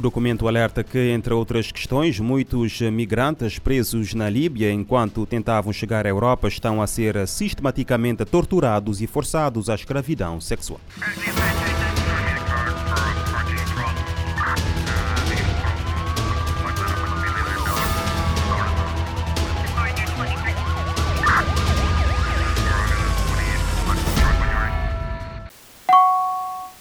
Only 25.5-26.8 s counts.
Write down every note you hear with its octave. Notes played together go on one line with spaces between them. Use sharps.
F#5 C#6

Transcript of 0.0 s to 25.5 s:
documento alerta que, entre outras questões, muitos migrantes presos na Líbia enquanto tentavam chegar à Europa estão a ser sistematicamente torturados e forçados à escravidão sexual.